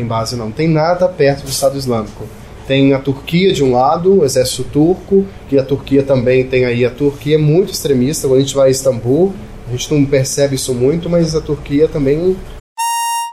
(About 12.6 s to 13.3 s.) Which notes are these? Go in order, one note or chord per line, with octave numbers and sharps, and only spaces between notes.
A#5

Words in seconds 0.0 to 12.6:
base, não. Tem nada perto do Estado Islâmico. Tem a Turquia de um lado, o exército turco, que a Turquia também tem aí. A Turquia é muito extremista. Quando a gente vai a Istambul, a gente não percebe isso muito, mas a Turquia também,